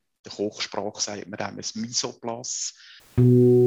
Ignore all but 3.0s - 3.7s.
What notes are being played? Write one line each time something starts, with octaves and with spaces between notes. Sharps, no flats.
B2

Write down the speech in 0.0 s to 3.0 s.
der Kochsprache sagt man dem ein Misoplas,